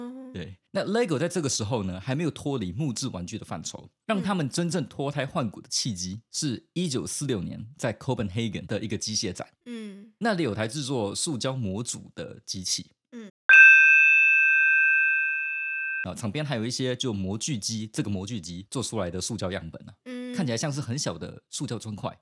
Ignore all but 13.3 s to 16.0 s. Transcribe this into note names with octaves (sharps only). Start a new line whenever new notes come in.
G6 D#7 E7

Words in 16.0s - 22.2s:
啊，场边还有一些就模具机这个模具机做出来的塑胶样本啊，嗯。看起来像是很小的塑胶砖块。